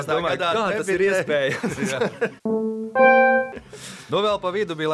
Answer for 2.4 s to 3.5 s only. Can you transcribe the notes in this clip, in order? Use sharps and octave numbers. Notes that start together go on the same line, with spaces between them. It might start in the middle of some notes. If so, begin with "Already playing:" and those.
A3
A#3 C5 G5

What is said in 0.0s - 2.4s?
Es domāju, gadā kā tas ir iespējams.